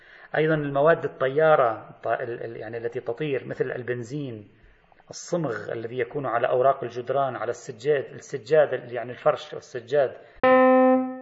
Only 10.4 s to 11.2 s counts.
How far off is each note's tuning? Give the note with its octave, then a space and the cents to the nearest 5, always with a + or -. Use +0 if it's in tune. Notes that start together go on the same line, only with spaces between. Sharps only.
C4 -25